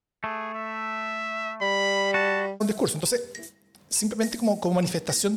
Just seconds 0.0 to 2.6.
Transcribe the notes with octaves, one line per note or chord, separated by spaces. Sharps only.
A3 G#4
E5
G3 B5
F#4 A5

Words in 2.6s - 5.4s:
un discurso. Entonces, simplemente como, como manifestación